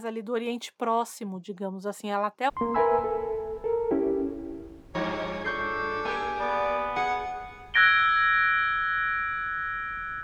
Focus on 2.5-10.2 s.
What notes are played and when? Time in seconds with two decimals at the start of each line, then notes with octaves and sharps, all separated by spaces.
2.57 A#3 C6
2.74 A#4 B4 E5 G#5 B5 E6
3.04 A4
3.64 A4 A#4
3.91 C#4 E4 G4
4.95 G2 F3 G#3 G4 C#5
5.45 D4 A4 C#6 G6 C7
6.05 A#3 G4 G#4 G#5 G6
6.40 B3 D5
6.96 G#4 F#5
7.74 E6 F#6 G#6 A#6 D7 G7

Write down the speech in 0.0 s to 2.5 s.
ali do Oriente Próximo, digamos assim. Ela até